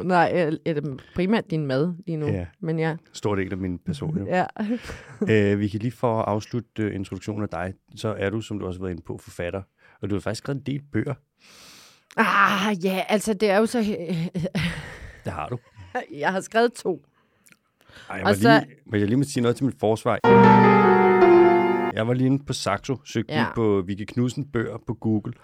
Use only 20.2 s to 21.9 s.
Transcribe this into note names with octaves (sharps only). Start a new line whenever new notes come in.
B2 G3 A#4
A4
G#4
F#4
F#4
F4